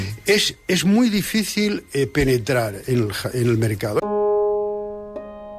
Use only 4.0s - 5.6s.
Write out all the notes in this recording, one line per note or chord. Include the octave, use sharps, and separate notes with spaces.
G#3
D#5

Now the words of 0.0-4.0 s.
es, es muy difícil eh, penetrar en el, en el mercado.